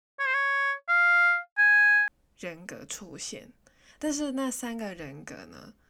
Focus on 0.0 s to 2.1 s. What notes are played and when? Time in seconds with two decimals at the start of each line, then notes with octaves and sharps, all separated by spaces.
0.19 C#5
0.27 C5
0.34 C#5
0.89 F5
1.58 G#5